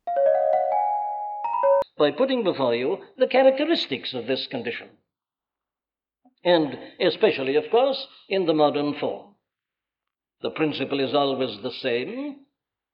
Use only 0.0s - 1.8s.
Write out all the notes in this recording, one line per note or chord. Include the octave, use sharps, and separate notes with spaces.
F5
C#5
D#5
F#5
F#5
G#5
A#5
B5
C#5